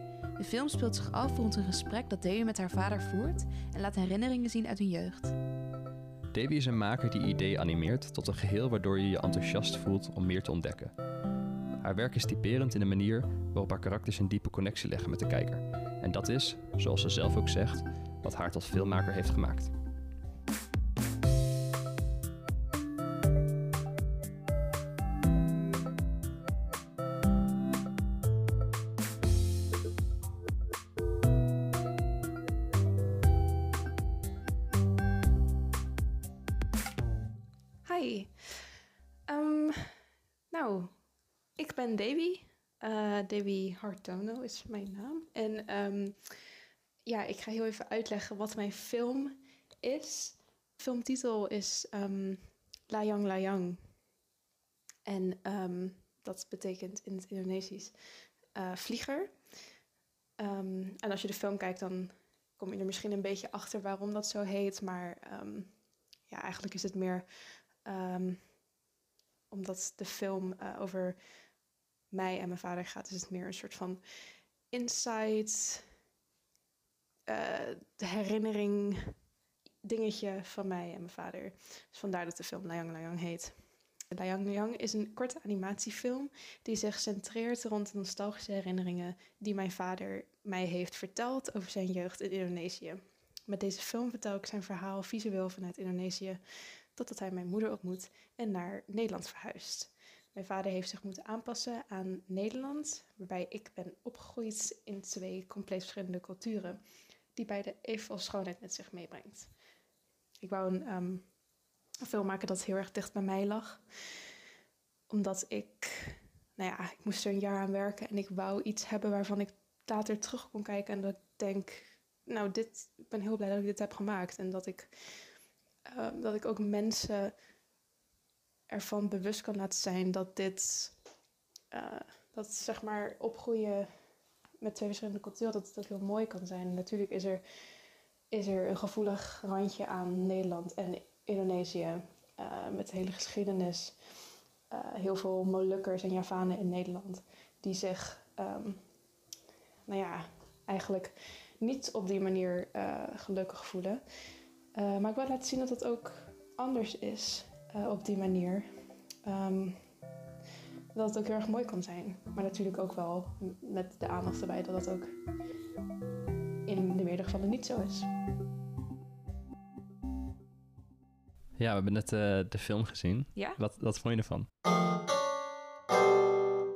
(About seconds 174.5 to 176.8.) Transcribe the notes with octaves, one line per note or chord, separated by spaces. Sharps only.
D#3 F3 A3 G#4
C#4 D4 C#5
B2 G3 A4 C5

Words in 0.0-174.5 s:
De film speelt zich af rond een gesprek dat Davy met haar vader voert en laat herinneringen zien uit hun jeugd. Davy is een maker die ideeën animeert tot een geheel waardoor je je enthousiast voelt om meer te ontdekken. Haar werk is typerend in de manier waarop haar karakters een diepe connectie leggen met de kijker. En dat is, zoals ze zelf ook zegt, wat haar tot filmmaker heeft gemaakt. Ben Davy. Eh Davy Hartono is mijn naam. En ehm, ja, ik ga heel even uitleggen wat mijn film is. Filmtitel is ehm Layang Layang. En ehm, dat betekent in het Indonesisch eh, vlieger. En als je de film kijkt, dan kom je er misschien een beetje achter waarom dat zo heet. Maar ja, eigenlijk is het meer omdat de film eh, over mij en mijn vader gaat, is het meer een soort van insight, de herinnering, dingetje van mij en mijn vader. Dus vandaar dat de film Layang Layang heet. Layang Layang is een korte animatiefilm die zich centreert rond de nostalgische herinneringen die mijn vader mij heeft verteld over zijn jeugd in Indonesië. Met deze film vertel ik zijn verhaal visueel vanuit Indonesië totdat hij mijn moeder ontmoet en naar Nederland verhuist. Mijn vader heeft zich moeten aanpassen aan Nederland, waarbij ik ben opgegroeid in twee compleet verschillende culturen, die beide evenveel schoonheid met zich meebrengt. Ik wou een, ehm, een film maken dat heel erg dicht bij mij lag, omdat ik, nou ja, ik moest er een jaar aan werken en ik wou iets hebben waarvan ik later terug kon kijken en dat ik denk, nou, dit, ik ben heel blij dat ik dit heb gemaakt en dat ik uh, dat ik ook mensen ervan bewust kan laten zijn dat dit, uh, dat zeg maar opgroeien met twee verschillende culturen, dat ook heel mooi kan zijn. Natuurlijk is er, is er een gevoelig randje aan Nederland en Indonesië uh, met de hele geschiedenis. heel veel Molukkers en Javanen in Nederland die zich, um, nou ja, eigenlijk niet op die manier gelukkig voelen. Maar ik wil laten zien dat het ook anders is uh, op die manier. Um, dat het ook heel erg mooi kan zijn. Maar natuurlijk ook wel met de aandacht erbij dat dat ook in de meerdere gevallen niet zo is. Ja, we hebben net uh, de film gezien. Ja? Wat, wat vond je ervan?